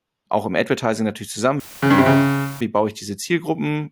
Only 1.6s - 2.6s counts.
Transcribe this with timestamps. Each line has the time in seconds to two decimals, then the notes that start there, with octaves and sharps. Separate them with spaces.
1.82 C#3
1.90 G2
1.98 C3
2.06 C#3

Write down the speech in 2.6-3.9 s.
Wie baue ich diese Zielgruppen?